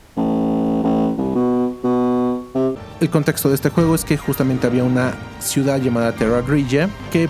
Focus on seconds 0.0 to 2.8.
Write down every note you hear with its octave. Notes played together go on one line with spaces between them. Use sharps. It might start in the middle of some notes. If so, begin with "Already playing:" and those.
A1
A1
C2
B2
B2
C3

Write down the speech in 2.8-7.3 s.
El contexto de este juego es que justamente había una ciudad llamada Terra Grigia, que